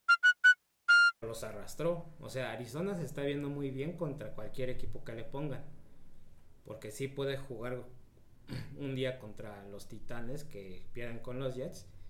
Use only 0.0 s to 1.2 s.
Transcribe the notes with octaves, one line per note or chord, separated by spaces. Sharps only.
F6
F#6
F#6
F6